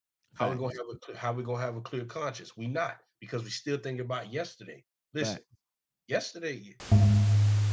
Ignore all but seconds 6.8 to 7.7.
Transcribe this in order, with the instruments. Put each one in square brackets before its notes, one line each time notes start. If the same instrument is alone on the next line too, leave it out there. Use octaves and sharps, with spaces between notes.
[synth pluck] G#2